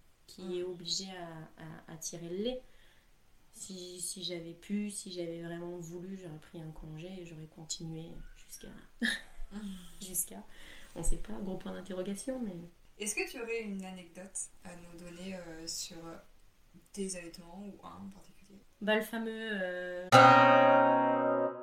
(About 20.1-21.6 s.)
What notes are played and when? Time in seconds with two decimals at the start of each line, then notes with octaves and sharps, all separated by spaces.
20.12 B2 C4 C#4 D#4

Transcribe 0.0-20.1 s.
qui est obligé à, tirer le lait. Si, si j'avais pu, si j'avais vraiment voulu, j'aurais pris un congé et j'aurais continué jusqu'à. jusqu'à. On sait pas, gros point d'interrogation, mais. Est-ce que tu aurais une anecdote à nous donner euh, sur tes allaitements ou un en particulier? Bah, le, fameux, euh,